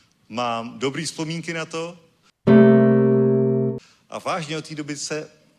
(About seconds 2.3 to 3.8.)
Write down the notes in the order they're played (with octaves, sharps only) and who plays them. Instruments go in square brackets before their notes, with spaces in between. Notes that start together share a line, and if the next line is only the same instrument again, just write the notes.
[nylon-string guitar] C3 G3 A3 A#3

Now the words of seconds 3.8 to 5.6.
a vážně od té doby se,